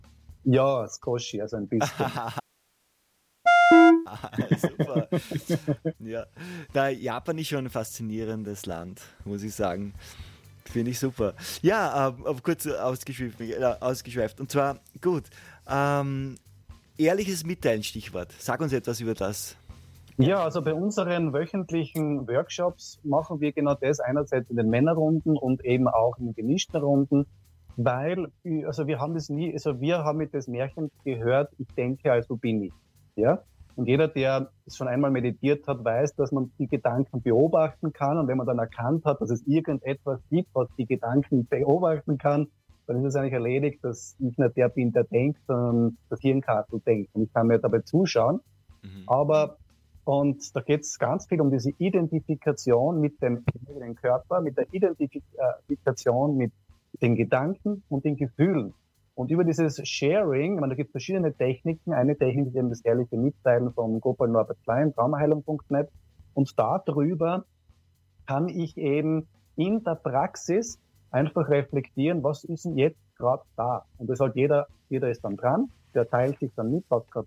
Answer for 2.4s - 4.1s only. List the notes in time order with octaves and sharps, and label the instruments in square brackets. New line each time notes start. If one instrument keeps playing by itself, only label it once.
[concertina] F5
[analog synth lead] E4